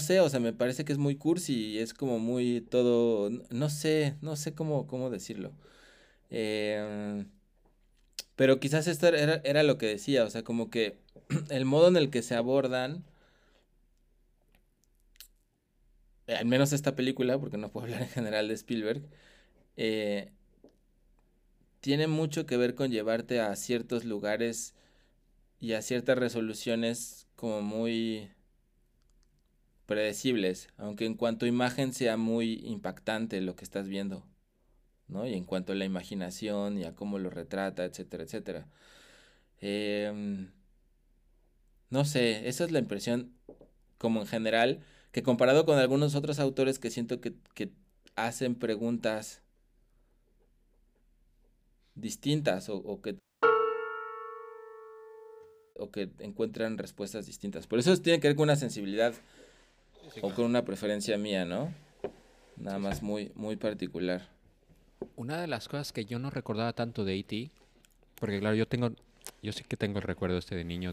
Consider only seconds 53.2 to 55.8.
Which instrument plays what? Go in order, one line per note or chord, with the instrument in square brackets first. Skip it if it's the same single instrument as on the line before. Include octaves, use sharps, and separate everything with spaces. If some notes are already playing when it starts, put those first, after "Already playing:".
[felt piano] A4 A#4 C#6 E6 F6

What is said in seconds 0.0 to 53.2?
sé, o sea, me parece que es muy cursi y es como muy todo, no sé, no sé cómo, cómo decirlo. Eh, pero quizás esto era, era lo que decía, o sea, como que el modo en el que se abordan, eh, al menos esta película, porque no puedo hablar en general de Spielberg, eh, tiene mucho que ver con llevarte a ciertos lugares y a ciertas resoluciones como muy predecibles, aunque en cuanto a imagen sea muy impactante lo que estás viendo, ¿no? Y en cuanto a la imaginación y a cómo lo retrata, etcétera, etcétera. Em, no sé, esa es la impresión como en general, que comparado con algunos otros autores que siento que, que hacen preguntas distintas o, o que,